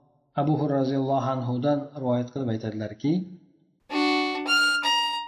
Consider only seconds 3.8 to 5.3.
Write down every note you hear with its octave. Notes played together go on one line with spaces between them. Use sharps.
D4 F#4
F6
A#5